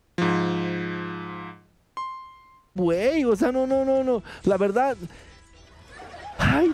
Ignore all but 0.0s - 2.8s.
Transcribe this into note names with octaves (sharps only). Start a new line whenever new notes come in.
G#2 F3
C6